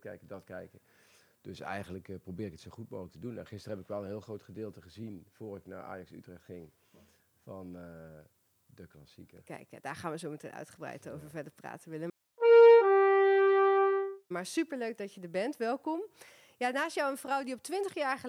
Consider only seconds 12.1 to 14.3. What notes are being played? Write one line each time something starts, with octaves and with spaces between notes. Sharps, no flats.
A#4
G4